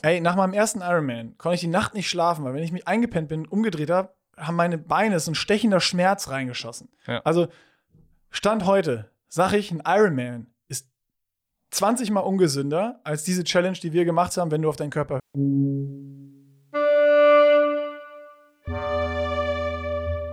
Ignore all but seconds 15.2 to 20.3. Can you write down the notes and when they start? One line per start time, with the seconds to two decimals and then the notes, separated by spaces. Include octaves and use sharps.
15.36 C#3
16.74 D4
18.68 E2 D5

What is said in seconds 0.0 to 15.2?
ey, nach meinem ersten Ironman konnte ich die Nacht nicht schlafen, weil wenn ich mich eingepennt bin, umgedreht habe, haben meine Beine so ein stechender Schmerz reingeschossen. Ja. Also Stand heute, sag ich, ein Ironman 20 mal ungesünder als diese Challenge, die wir gemacht haben, wenn du auf deinen Körper